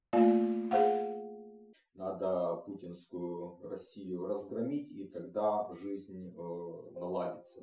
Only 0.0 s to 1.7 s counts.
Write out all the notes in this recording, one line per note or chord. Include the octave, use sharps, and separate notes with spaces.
A3 A#3 F4 D5 F5
G#4 C5 F5 F#5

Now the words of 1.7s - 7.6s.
надо путинскую Россию разгромить, и тогда жизнь э, наладится.